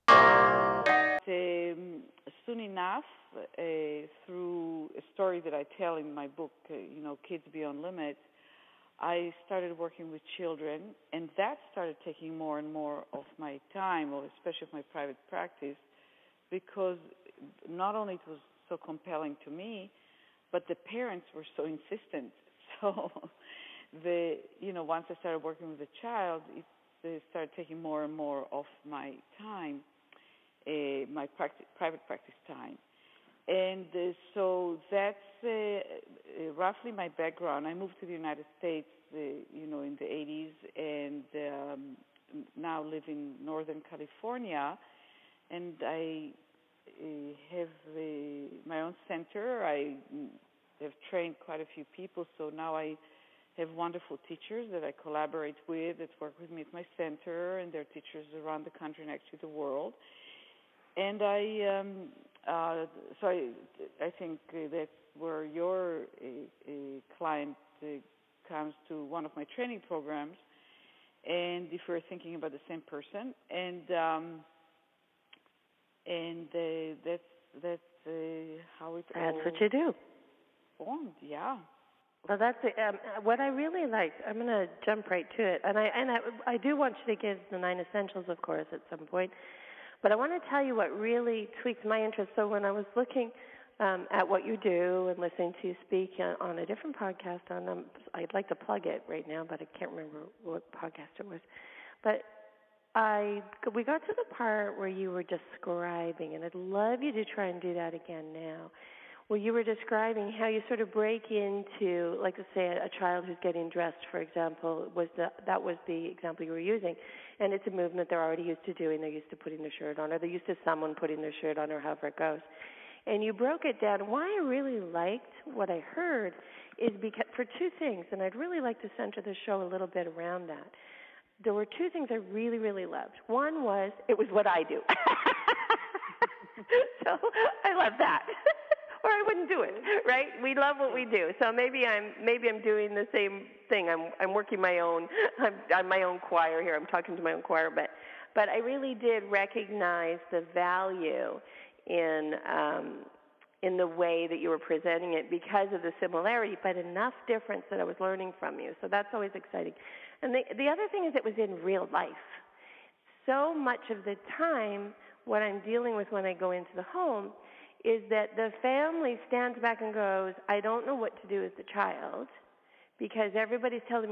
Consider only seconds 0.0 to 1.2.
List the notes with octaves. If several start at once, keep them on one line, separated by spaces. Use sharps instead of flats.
C2 A#2 A#3 D5 C#6 D6
D#4 D5 F#5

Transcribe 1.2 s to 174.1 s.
um, soon enough, uh, through a story that I tell in my book, uh, you know, Kids Beyond Limits, I started working with children, and that started taking more and more of my time, or especially of my private practice, because not only it was so compelling to me, but the parents were so insistent. So the you know once I started working with the child, it, they started taking more and more of my time, uh, my practice, private practice time, and uh, so that's uh, uh, roughly my background. I moved to the United States, uh, you know, in the 80s, and um, now live in Northern California, and I have my own center. I have trained quite a few people, so now I have wonderful teachers that I collaborate with that work with me at my center, and they're teachers around the country and actually the world. And I, um, uh, so I, I think uh, that's where your uh, client uh, comes to one of my training programs, and if we're thinking about the same person, and um, and uh, that's that's uh, how it. That's what you do. Formed, yeah. Well, that's um, what I really liked. I'm going to jump right to it, and I and I, I do want you to give the nine essentials, of course, at some point. But I want to tell you what really tweaks my interest. So when I was looking um, at what you do and listening to you speak on a different podcast, on um, I'd like to plug it right now, but I can't remember what podcast it was. But I we got to the part where you were describing, and I'd love you to try and do that again now. Where you were describing how you sort of break into, like, let's say, a, a child who's getting dressed, for example, was the that was the example you were using, and it's a movement they're already used to doing. They're used to putting their shirt on, or they're used to someone putting their shirt on, or however it goes. And you broke it down. Why I really liked what I heard is because for two things, and I'd really like to center the show a little bit around that there were two things I really, really loved. One was it was what I do. so I love that. or I wouldn't do it, right? We love what we do. So maybe I'm maybe I'm doing the same thing. I'm I'm working my own I'm I'm my own choir here. I'm talking to my own choir, but but I really did recognize the value in um in the way that you were presenting it because of the similarity, but enough difference that I was learning from you. So that's always exciting. And the, the other thing is it was in real life. So much of the time, what I'm dealing with when I go into the home is that the family stands back and goes, I don't know what to do with the child because everybody's telling